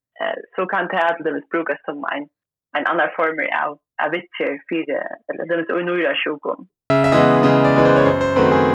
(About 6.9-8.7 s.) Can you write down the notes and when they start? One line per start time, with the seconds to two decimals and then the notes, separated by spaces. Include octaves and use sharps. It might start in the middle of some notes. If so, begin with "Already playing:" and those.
Already playing: C#3 E5
7.04 E5
7.12 E3 G#3 B3 D#5
7.43 C#3 D#5
7.64 D5
7.74 E3 G#3 B3 B4
7.85 C5
7.96 C#5
8.05 F#2 C5
8.21 C5
8.36 D#3 F#3 A3 C4 B4
8.52 G#4